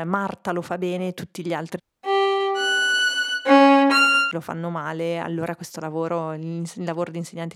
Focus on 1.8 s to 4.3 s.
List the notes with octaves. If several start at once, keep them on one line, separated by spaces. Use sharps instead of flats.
G4
F#6
C#4
F6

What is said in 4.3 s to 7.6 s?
lo fanno male, allora questo lavoro, il, lavoro di insegnante